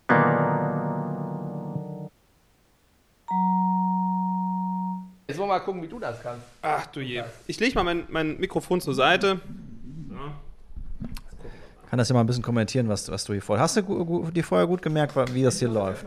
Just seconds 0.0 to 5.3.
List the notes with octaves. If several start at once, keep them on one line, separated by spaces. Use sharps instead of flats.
A#2 D3 D#3 F#3 A#3 B3
F#3 A#5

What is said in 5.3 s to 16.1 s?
jetzt wollen wir mal gucken, wie du das kannst. Ach du je. Ich lege mal mein, mein Mikrofon zur Seite. Kann das ja mal ein bisschen kommentieren, was, was du hier vorher. Hast du gu- gu- dir vorher gut gemerkt, wie das hier läuft?